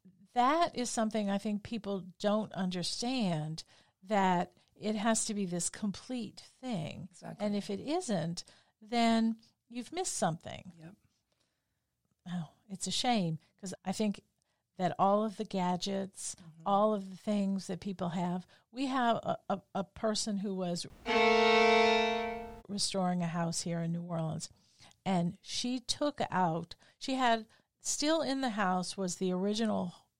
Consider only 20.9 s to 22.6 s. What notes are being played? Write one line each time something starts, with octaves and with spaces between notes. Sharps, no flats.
A3 A#3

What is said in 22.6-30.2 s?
restoring a house here in New Orleans, and she took out, she had still in the house was the original